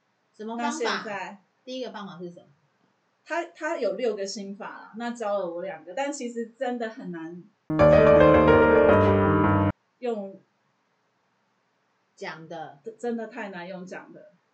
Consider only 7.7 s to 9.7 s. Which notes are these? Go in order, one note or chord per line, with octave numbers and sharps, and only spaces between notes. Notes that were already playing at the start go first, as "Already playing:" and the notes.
Already playing: D#3
D#2 D5
A3 D#5
D5
D#3 C5
D#2 C5
D#2 A#4
A#4
A3 D5
G2 D#5
G3
D#3
G2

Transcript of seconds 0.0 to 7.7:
什么那现方法？在第一个方法是什么？他他有六个心法啦，那教了我两个，但其实真的很难